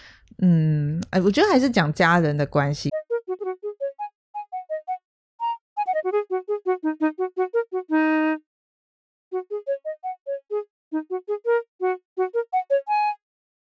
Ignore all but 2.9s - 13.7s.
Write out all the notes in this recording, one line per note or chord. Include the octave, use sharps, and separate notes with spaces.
D#5
A#4
F#4
G#4
F#4
G#4
C#5
G#5
G#5
F#5
D#5
F#5
A#5
G#5
F#5
D#5
F#4
G#4
F#4
G#4
F#4
D#4
D#4
F#4
F#4
A#4
F#4
D#4
F#4
G#4
C#5
D#5
F#5
C#5
G#4
D#4
F#4
G#4
A#4
F#4
F#4
A#4
F#5
C#5
G#5